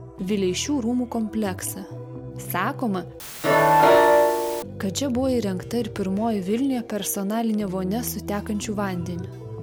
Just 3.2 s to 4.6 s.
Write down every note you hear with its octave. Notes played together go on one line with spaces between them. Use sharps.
D#3 E3 A3 D4 A4 C#5
D4 F4 F#4 A#4 D5 E5